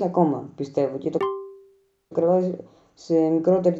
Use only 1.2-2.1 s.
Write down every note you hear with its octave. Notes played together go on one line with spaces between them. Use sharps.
G4 C6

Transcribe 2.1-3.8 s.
κρατάει σε μικρότερη